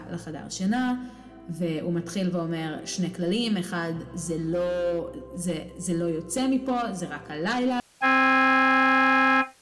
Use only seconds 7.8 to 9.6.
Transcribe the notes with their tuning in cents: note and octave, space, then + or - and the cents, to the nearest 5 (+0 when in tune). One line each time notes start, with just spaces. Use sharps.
C4 +10 G#5 -20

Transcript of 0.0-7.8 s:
לחדר שינה והוא מתחיל ואומר שני כללים, אחד זה לא, זה, זה לא יוצא מפה, זה רק הלילה